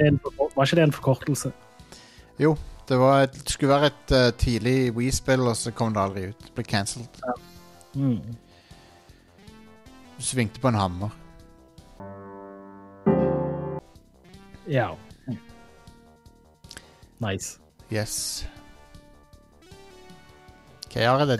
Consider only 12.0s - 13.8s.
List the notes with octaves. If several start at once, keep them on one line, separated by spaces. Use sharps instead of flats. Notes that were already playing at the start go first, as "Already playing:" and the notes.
Already playing: G2
D#2 D3 F3 C4 G4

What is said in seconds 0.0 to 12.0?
ikke en Var ikke det en forkortelse? Jo, det, var et, det skulle være et uh, tidlig Wii-spill, og så kom det aldri ut. Det ble cancelled. Mm. Du svingte på en hammer.